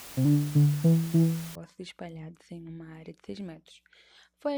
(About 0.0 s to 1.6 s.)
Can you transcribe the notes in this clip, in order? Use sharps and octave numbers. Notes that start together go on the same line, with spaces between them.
C3
D3
D3
E3
E3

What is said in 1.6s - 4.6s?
ossos espalhados em uma área de 6 metros. Foi